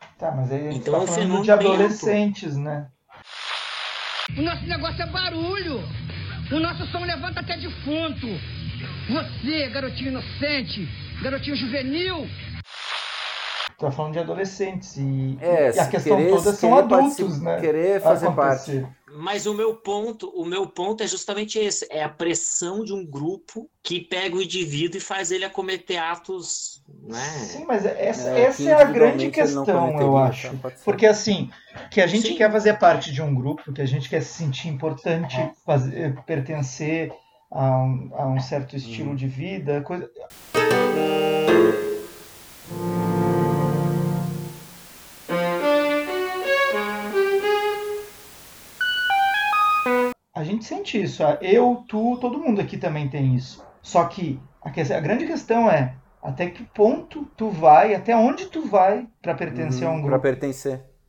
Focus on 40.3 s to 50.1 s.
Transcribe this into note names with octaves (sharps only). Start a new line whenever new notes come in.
D#4 G#4 A4
G3 B3
D#3
A2 F3 G#4 F5
A1 D3 F3 A#3
F3
D4
F#4
C#5
G#3
G4
G#4
F#6
G5
G#5
D#6
B3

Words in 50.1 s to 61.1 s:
a gente sente isso. ah, Eu, tu, todo mundo aqui também tem isso. Só que a, que- a grande questão é até que ponto tu vai, até onde tu vai para pertencer a um Uhum, Pra grupo, pertencer.